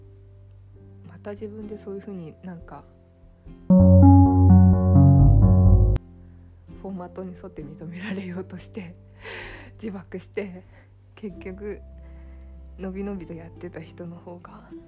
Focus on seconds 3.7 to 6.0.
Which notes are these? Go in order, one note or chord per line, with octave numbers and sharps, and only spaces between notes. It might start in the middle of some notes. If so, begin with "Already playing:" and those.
Already playing: F#3
F#2
C#4
F#2
F#3
F#2
C#3
G#1
F#2
G#1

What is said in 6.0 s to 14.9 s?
フォーマットに沿って認められようとして自爆して結局のびのびとやってた人の方が